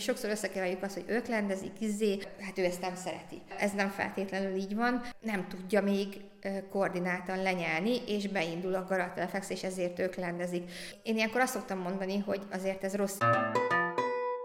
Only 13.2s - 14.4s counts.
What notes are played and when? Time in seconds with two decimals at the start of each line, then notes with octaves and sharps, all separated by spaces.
13.21 A#2
13.33 A2
13.55 B4
13.70 F3
13.98 B4